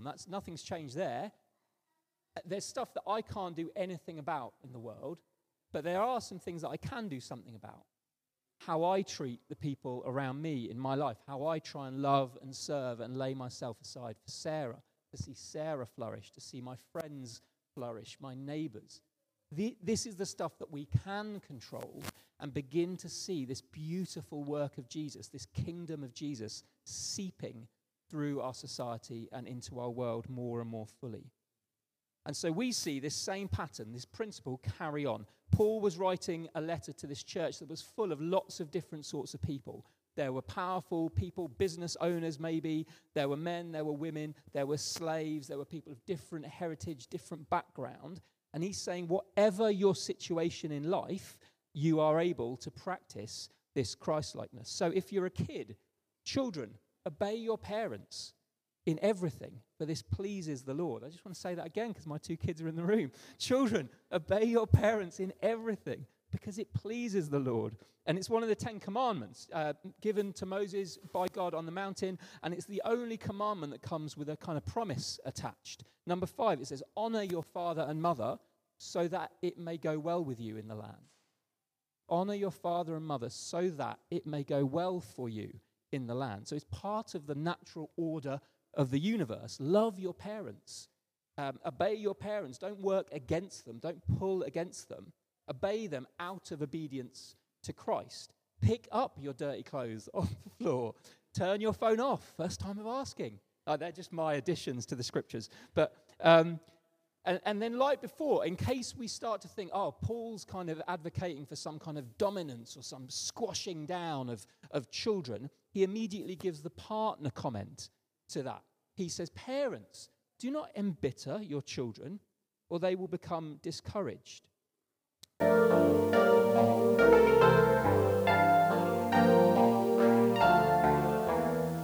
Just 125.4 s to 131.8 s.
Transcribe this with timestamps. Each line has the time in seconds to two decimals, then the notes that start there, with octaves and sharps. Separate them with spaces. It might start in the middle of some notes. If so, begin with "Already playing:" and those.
Already playing: G2 F3 A3 A#4 D5
125.70 G2 F3 A3
126.13 A2 G3 A#3 A#4 D5
126.56 A2 G3 A#3
126.99 C2 C3 E3 A3 A#4
127.13 A4
127.27 A#4
127.41 C2 C3 E3 A3 A4 C5
127.84 G2 E3 G3
128.27 G2 E3 G3 F5 A5
128.70 G2 F3 A#3
129.12 G2 F3 A#3 G5 A#5
129.55 A#2 G3 A#3
129.98 A#2 G3 A#3
130.36 A#5
130.41 D2 D3 F3 A3 F5 A5
130.84 D2 D3 F3 A3
131.27 E2 E3 A#3